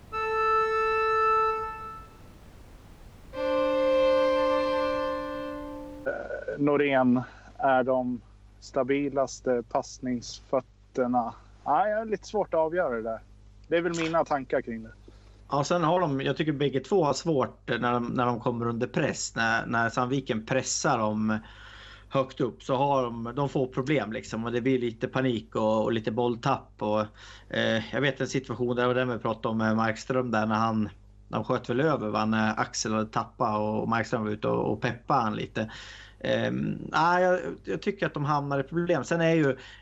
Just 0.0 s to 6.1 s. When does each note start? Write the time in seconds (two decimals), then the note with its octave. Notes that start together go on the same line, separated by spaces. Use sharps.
0.13 A4 E6
3.34 D4 C5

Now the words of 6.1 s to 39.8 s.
Norén är de stabilaste passningsfötterna. Ah, jag har lite svårt att avgöra det där. Det är väl mina tankar kring det. Ja, sen har de, jag tycker bägge två har svårt eh, när de, när de kommer under press. När, när Sandviken pressar dem högt upp så har de, de får problem liksom och det blir lite panik och, och lite bolltapp. Och, eh, jag vet en situation där, där vi pratade om med Markström där när han de sköt väl över va, när Axel hade tappat och Markström var ute och, och peppade han lite. Um, ah, jag, jag, tycker att de hamnar i problem. Sen är ju